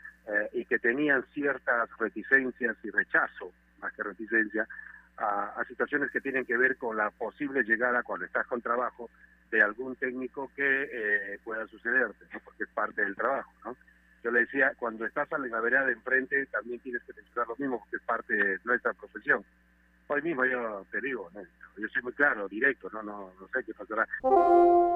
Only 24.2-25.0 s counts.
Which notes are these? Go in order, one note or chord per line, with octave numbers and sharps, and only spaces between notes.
C4
G4
F4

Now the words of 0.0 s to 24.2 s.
eh, y que tenían ciertas reticencias y rechazo, más que reticencia, a, situaciones que tienen que ver con la posible llegada cuando estás con trabajo de algún técnico que eh, pueda sucederte, porque es parte del trabajo. ¿no? Yo le decía, cuando estás a la vereda de enfrente también tienes que pensar lo mismo, porque es parte de nuestra profesión. Hoy mismo yo te digo, yo soy muy claro, directo, no no no sé qué pasará.